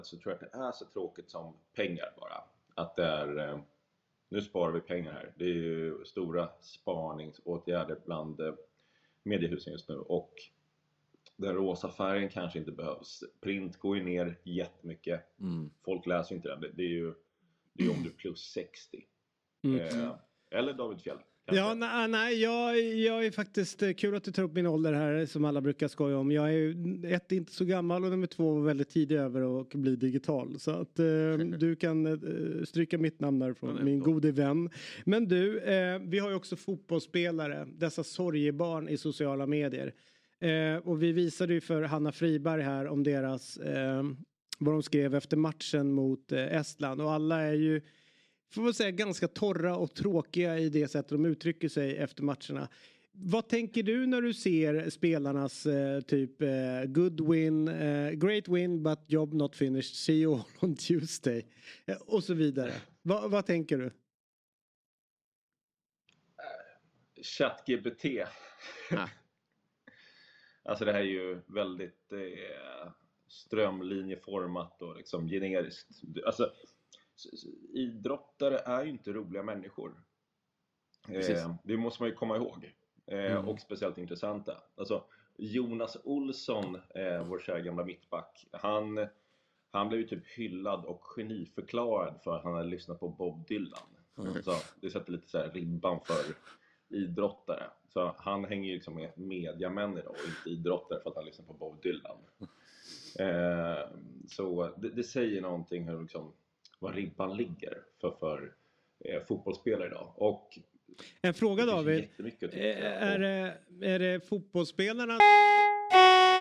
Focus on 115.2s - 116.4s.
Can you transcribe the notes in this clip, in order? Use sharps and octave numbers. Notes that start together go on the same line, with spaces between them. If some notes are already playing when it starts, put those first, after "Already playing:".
Already playing: G#4
F#4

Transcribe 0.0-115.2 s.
så tror jag att det är så tråkigt som pengar bara. Att det är eh, nu sparar vi pengar här. Det är ju stora spaningsåtgärder bland eh, mediehusen just nu och den rosa färgen kanske inte behövs. Print går ju ner jättemycket. Mm. Folk läser ju inte den. Det, det är ju det är om du är plus 60. Mm. Eh, eller David Fjell. Ja, nej, nej jag, jag är faktiskt eh, kul att du tar upp min ålder här som alla brukar skoja om. Jag är ett inte så gammal och nummer två väldigt tidig över att bli digital. Så att eh, du kan eh, stryka mitt namn därifrån, min gode vän. Men du, eh, vi har ju också fotbollsspelare, dessa sorgebarn i sociala medier. Eh, och vi visade ju för Hanna Friberg här om deras, eh, vad de skrev efter matchen mot eh, Estland och alla är ju får man säga ganska torra och tråkiga i det sättet de uttrycker sig efter matcherna. Vad tänker du när du ser spelarnas eh, typ eh, good win, eh, great win but job not finished, see you all on Tuesday eh, och så vidare. Va, vad tänker du? ChatGPT. Alltså det här är ju väldigt eh, strömlinjeformat och liksom generiskt. Alltså, idrottare är ju inte roliga människor. Eh, det måste man ju komma ihåg. Eh, Mm. Och speciellt intressanta. Alltså, Jonas Olsson, eh, vår kära gamla mittback, han, han blev ju typ hyllad och geniförklarad för att han hade lyssnat på Bob Dylan. Mm. Så det sätter lite så här ribban för idrottare. Så han hänger ju liksom med mediamän idag och inte idrottare för att han lyssnar på Bob Dylan. Eh, så det, det säger någonting hur liksom, var ribban ligger för, för eh, fotbollsspelare idag. Och En fråga David. tycka Eh, Är det, är det fotbollsspelarna